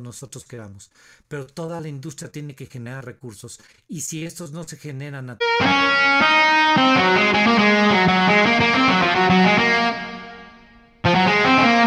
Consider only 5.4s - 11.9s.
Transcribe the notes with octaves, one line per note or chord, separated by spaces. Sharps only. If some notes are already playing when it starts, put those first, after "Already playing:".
Already playing: A#4
C4
C#4
D#4
C4
F#3
G#3
G#3
A#3
G#3
F#3
F#3
G#3
A#3
A#3
C4
F#3
F3
F#3
F#3
G#3
A#3
F3
F#3
G#3
C4
G#3
A#3